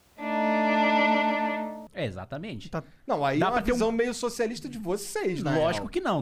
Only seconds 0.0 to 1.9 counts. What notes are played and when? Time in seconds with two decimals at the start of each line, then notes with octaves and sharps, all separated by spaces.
0.19 A3 D4 D#4